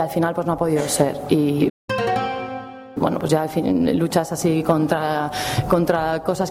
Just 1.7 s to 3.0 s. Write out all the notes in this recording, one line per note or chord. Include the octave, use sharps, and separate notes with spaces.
C5
A#3
F#4
C4